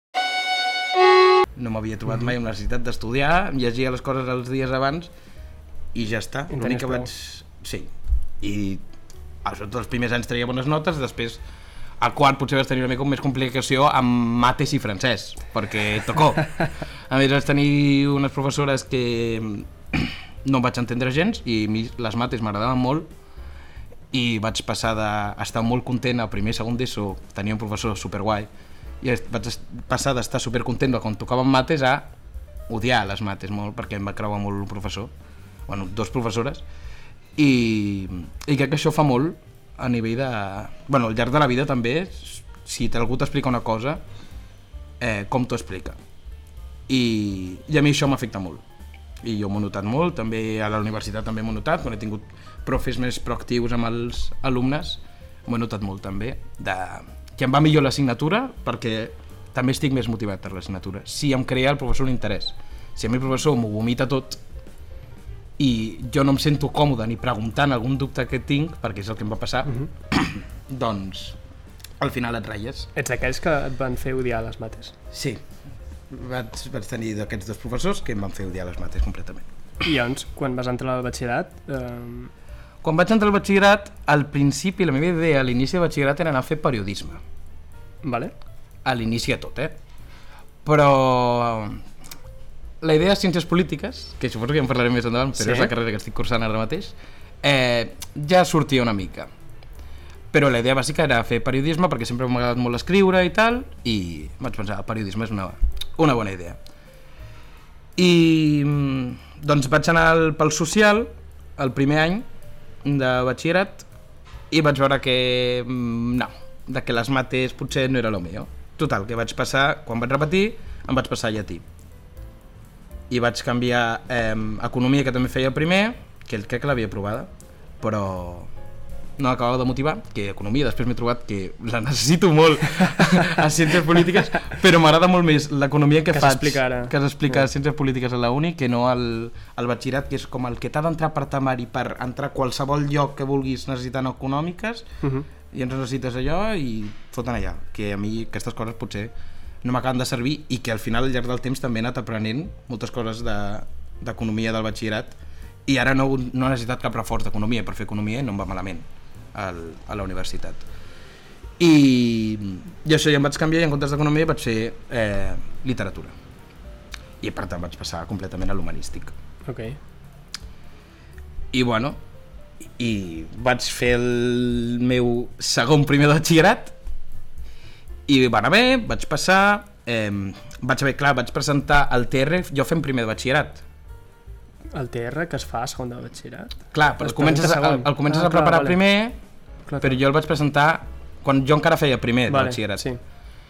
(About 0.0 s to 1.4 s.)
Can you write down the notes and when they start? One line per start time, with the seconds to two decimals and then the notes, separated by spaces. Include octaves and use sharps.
0.15 F#5
0.96 F#4 G#4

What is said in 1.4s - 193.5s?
No m'havia trobat mai amb la necessitat d'estudiar, llegia les coses els dies abans i ja està. I tenies que vaig... Sí. I sobretot els primers anys tenia bones notes, després al quart potser vaig tenir una mica més complicació amb mates i francès, perquè tocó. A més vaig tenir unes professores que no em vaig entendre gens i a mi les mates m'agradaven molt i vaig passar d'estar molt content al primer i segon d'ESO, tenia un professor superguai, i vaig passar d'estar supercontent quan tocaven mates a odiar les mates molt, perquè em va creuar molt un professor, bueno, dos professores, i, i crec que això fa molt a nivell de... Bueno, al llarg de la vida també, si algú t'explica una cosa, eh, com t'ho explica. I, I a mi això m'afecta molt. I jo m'ho he notat molt, també a la universitat també m'ho he notat, quan he tingut profes més proactius amb els alumnes, m'ho he notat molt també, de, que em va millor l'assignatura perquè també estic més motivat per l'assignatura. Si em crea el professor un interès. Si a mi el professor m'ho vomita tot i jo no em sento còmode ni preguntant algun dubte que tinc, perquè és el que em va passar, doncs al final et ratlles. Ets d'aquells que et van fer odiar les mates. Sí, vaig, vaig tenir d'aquests dos professors que em van fer odiar les mates completament. I llavors, quan vas entrar al batxillerat, eh, Quan vaig entrar al batxillerat, al principi la meva idea a l'inici de batxillerat era anar a fer periodisme. vale? A l'inici de tot, eh? Però la idea de ciències polítiques, que suposo que ja en parlarem més endavant, però Sí. és la carrera que estic cursant ara mateix, eh, ja sortia una mica. Però la idea bàsica era fer periodisme perquè sempre m'ha agradat molt escriure i tal, i vaig pensar, el periodisme és una, una bona idea. I mm, doncs vaig anar al, pel social el primer any de batxillerat i vaig veure que mm, no, de que les mates potser no era el millor. Total, que vaig passar, quan vaig repetir, em vaig passar a llatí. I vaig canviar eh, economia, que també feia primer, que crec que l'havia provada, però no acabava de motivar, que economia després m'he trobat que la necessito molt a ciències polítiques, però m'agrada molt més l'economia que, Que faig, que s'explica a ciències polítiques a la uni, que no al, al batxillerat, que és com el que t'ha d'entrar per temari per entrar a qualsevol lloc que vulguis necessitant econòmiques, Uh -huh. i ens necessites allò i foten allà, que a mi aquestes coses potser no m'acaben de servir i que al final al llarg del temps també he anat aprenent moltes coses de- d'economia del batxillerat i ara no, no he necessitat cap reforç d'economia per fer economia i no em va malament al, a la universitat i, i això ja em vaig canviar i en comptes d'economia vaig fer eh, literatura i per tant vaig passar completament a l'humanístic Ok. i bueno i vaig fer el meu segon primer de batxillerat i va anar bé, vaig passar eh, vaig haver, clar, vaig presentar el TR jo fent primer de batxillerat El TR que es fa a segon de batxillerat. clar, però el comences, a, el, el comences Ah, a preparar clar, vale. primer Clar, però jo el vaig presentar quan jo encara feia primer de vale, batxillerat Sí.